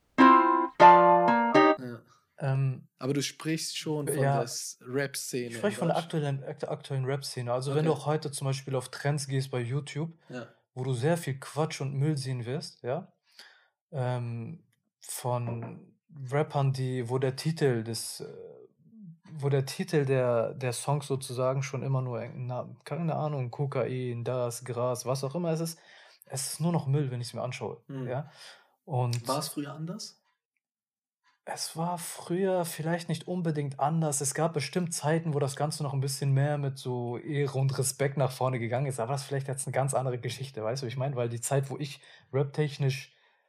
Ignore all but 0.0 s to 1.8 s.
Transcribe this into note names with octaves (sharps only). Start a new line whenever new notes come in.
C4 E4 F4 C5
F3 F4 B4 D5 F5 A5
A#3
D#4 G4 C#5